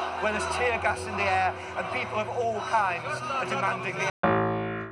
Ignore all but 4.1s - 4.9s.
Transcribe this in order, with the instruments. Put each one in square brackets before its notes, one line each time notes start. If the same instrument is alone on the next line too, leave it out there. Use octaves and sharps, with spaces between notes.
[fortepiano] A1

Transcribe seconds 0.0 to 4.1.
where there's tear gas in the air and people of all kinds are demanding the